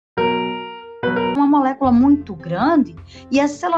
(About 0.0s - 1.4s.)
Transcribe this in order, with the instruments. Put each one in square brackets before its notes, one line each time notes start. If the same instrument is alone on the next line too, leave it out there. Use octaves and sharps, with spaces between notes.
[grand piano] B2 F#3 A#4
B2 F#3 B4
A#4